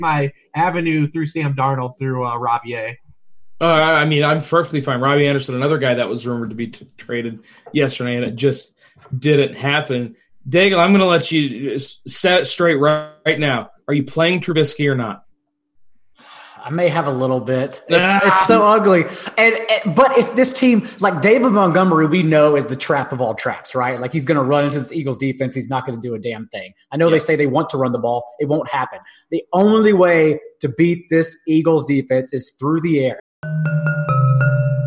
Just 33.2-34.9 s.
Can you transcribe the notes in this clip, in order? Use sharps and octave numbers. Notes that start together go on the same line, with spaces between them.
D#3
D3
D3
C3
D3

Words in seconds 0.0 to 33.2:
my avenue through Sam Darnold through uh, Robier. Uh, I mean, I'm perfectly fine. Robbie Anderson, another guy that was rumored to be t- traded yesterday, and it just didn't happen. Daigle, I'm going to let you set it straight right, right now. Are you playing Trubisky or not? I may have a little bit. It's, Ah. it's so ugly. And, and but if this team, like David Montgomery, we know is the trap of all traps, right? Like he's going to run into this Eagles defense. He's not going to do a damn thing. I know Yes. they say they want to run the ball. It won't happen. The only way to beat this Eagles defense is through the air.